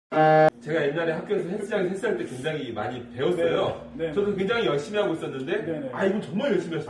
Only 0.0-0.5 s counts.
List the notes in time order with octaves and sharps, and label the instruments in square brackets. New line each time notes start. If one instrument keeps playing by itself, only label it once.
[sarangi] D#3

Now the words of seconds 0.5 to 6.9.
제가 옛날에 학교에서 헬스장에서 헬스할 때 굉장히 많이 배웠어요. 네. 네. 저도 굉장히 열심히 하고 있었는데 네, 네. 아 이건 정말 열심히 했어요.